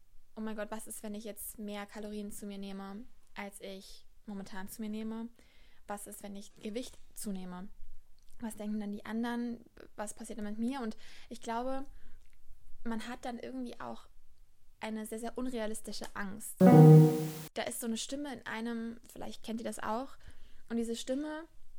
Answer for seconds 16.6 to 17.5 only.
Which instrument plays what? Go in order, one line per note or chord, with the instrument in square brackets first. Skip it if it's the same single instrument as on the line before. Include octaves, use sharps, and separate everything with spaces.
[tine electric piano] F#3
B3
D#3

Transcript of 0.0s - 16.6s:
oh mein Gott, was ist, wenn ich jetzt mehr Kalorien zu mir nehme, als ich momentan zu mir nehme? Was ist, wenn ich Gewicht zunehme? Was denken dann die anderen, was passiert dann mit mir. Und ich glaube, man hat dann irgendwie auch eine sehr, sehr unrealistische Angst.